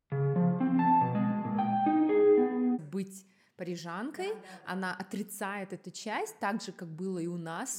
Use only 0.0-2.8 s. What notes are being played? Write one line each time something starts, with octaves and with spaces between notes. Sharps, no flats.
C#3
F3
C4
A5
B2
G#3
A#2
G5
D#4
G#4
B3